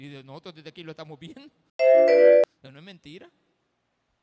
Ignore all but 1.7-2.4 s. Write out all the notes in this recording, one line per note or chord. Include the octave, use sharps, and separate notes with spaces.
C5 E5
D4 F4
B4 D5